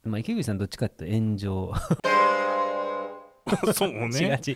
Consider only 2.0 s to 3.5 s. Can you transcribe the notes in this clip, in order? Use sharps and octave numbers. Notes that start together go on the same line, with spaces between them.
G2 G#3 C5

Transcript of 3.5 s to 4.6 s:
そうね。しがち。